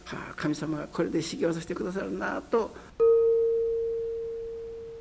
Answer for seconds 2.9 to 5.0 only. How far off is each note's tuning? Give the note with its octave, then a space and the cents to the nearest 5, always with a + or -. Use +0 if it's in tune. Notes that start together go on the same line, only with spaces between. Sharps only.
A#4 -30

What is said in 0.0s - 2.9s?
あ、神様がこれで修行させてくださるなと